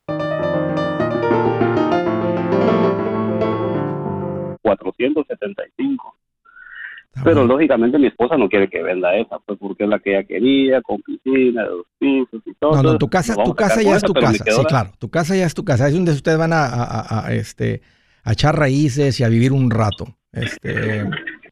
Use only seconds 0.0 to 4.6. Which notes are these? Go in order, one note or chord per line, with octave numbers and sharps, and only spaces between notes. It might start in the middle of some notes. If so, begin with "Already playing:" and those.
D#3 D5
D5
D#3
D#5
F2 D5
D#3 C5
D#3
D5
D#3
A#2 D#5
D5
A#2
A#4
A#2 A4
A#2 G4
A#2 F4
A#2 D#4
F3 F4
A2
F3
F3 C4
A2 G3
A#3
F3 A3
A2 G3
A2
A3
A2
F3
A3
A2
A3
F3 G3
D3
D3
G2
F3
F3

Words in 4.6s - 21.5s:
475. Pero lógicamente mi esposa no quiere que venda esa, pues porque es la que ella quería, con piscina, dos pisos y todo. No, no, tu casa, tu casa ya es tu casa. Sí, claro, tu casa ya es tu casa. Es donde ustedes van a, este, a echar raíces y a vivir un rato. Este,